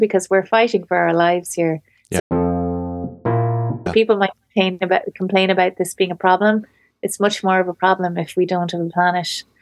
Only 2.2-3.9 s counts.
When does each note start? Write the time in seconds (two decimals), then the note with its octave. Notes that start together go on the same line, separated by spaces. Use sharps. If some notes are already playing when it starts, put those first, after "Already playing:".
2.31 F2 F3 A4
3.25 A#2 A#3 E4